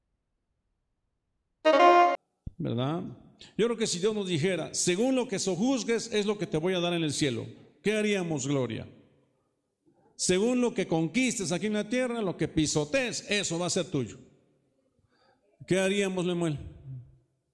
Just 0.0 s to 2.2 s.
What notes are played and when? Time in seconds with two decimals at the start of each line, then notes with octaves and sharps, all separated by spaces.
1.66 D#4
1.72 C#4
1.79 F4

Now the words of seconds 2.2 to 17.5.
¿verdad? Yo creo que si Dios nos dijera, según lo que sojuzgues es lo que te voy a dar en el cielo, ¿qué haríamos, Gloria? Según lo que conquistes aquí en la tierra, lo que pisotees, eso va a ser tuyo. ¿Qué haríamos, Lemuel?